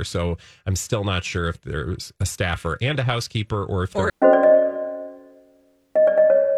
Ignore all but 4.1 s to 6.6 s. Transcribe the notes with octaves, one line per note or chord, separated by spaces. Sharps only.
C#4 F#4 A4 C5 D#5
D5
D#5
D#5
D5
D#5
C#5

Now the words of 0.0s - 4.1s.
So I'm still not sure if there's a staffer and a housekeeper or if or